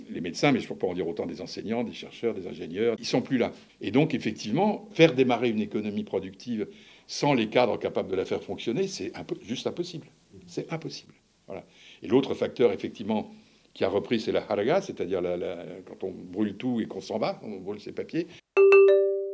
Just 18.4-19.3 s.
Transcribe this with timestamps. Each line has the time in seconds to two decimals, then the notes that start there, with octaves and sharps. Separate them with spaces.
18.57 G4
18.72 G4
18.88 D5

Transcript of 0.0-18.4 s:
Les médecins, mais je ne peux pas en dire autant des enseignants, des chercheurs, des ingénieurs, ils sont plus là. Et donc, effectivement, faire démarrer une économie productive sans les cadres capables de la faire fonctionner, c'est juste impossible. C'est impossible. Voilà. Et l'autre facteur, effectivement, qui a repris, c'est la haraga, c'est-à-dire quand on brûle tout et qu'on s'en va, on brûle ses papiers.